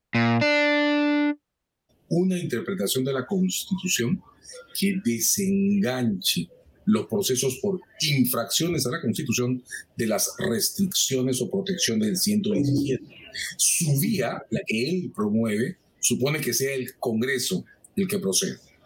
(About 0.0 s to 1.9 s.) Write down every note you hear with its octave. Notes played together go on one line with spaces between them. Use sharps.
A#2
D4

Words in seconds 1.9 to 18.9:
una interpretación de la Constitución que desenganche los procesos por infracciones a la Constitución de las restricciones o protecciones del 117. Su vía, la que él promueve, supone que sea el Congreso el que proceda